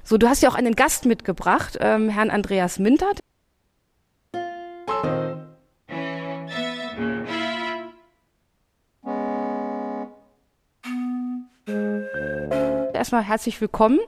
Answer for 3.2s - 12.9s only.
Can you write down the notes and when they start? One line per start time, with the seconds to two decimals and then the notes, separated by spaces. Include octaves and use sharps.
4.34 F4
4.87 F#3 A4 G#5 C6 E6
5.03 A#2 D#3 C4 C5 D#5
5.90 E3 C#4
6.50 B3 E5 A6
6.94 D#2 A#2 C#3
7.26 E4 F4 E5 B5
9.05 G#3 B3 C#4
10.84 B3
11.68 G#3 C5
12.14 D2 G6
12.51 C#4 C5 E5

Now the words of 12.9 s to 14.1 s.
Erstmal herzlich willkommen.